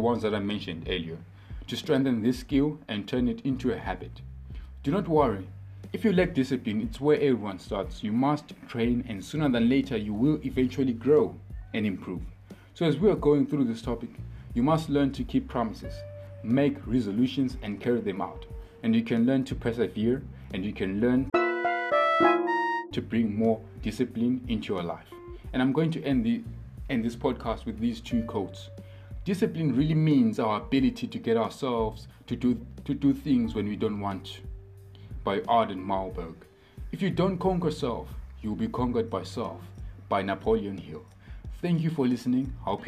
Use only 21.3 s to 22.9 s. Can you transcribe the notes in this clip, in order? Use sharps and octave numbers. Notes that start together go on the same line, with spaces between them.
F4 B4 E5 E6
F5
D5 E5
E4 F4 G#5
A#5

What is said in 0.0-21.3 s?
ones that I mentioned earlier to strengthen this skill and turn it into a habit. Do not worry. If you lack discipline, it's where everyone starts. You must train, and sooner than later, you will eventually grow and improve. So, as we are going through this topic, you must learn to keep promises, make resolutions, and carry them out. And you can learn to persevere, and you can learn